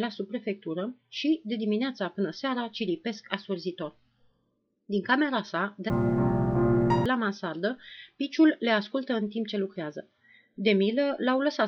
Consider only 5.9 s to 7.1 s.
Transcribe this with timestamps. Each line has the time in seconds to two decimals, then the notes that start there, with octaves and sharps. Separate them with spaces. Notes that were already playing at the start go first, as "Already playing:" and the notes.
Already playing: C2 A#2 F3
6.18 C2
6.55 A#2 F3
6.90 A#5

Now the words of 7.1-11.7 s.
la mansardă, piciul le ascultă în timp ce lucrează. De milă l-au lăsat